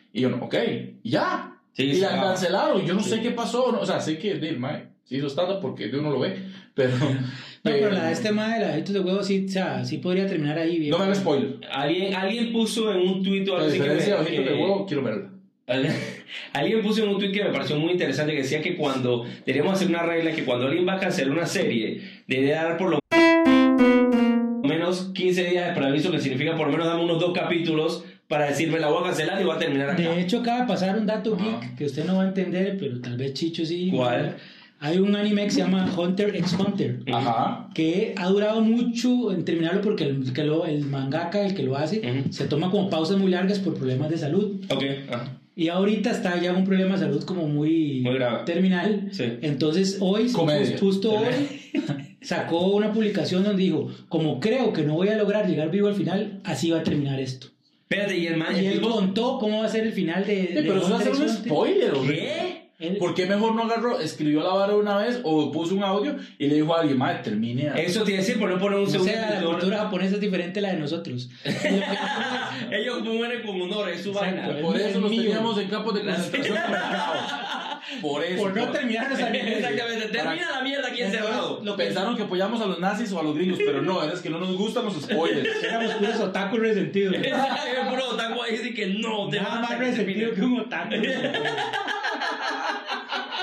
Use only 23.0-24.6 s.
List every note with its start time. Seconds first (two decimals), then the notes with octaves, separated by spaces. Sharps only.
23.12 E4
23.46 C4
23.79 B3
24.12 A#3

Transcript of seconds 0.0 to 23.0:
Y yo, ok, ya. Sí, y la acaba. cancelaron. Yo no Sí. sé qué pasó. no, o sea, sé que Dave Mae se hizo estándar porque de uno lo ve. Pero. No, pero la de este mae, la de estos de huevos, sí, o sea, sí podría terminar ahí bien. No me hagas spoiler. Alguien, alguien puso en un tuit o A algo así que diferencia de me- que- de huevo, quiero verla. Alguien puso en un tweet que me pareció muy interesante que decía que cuando tenemos hacer una regla que cuando alguien va a cancelar una serie debe dar por lo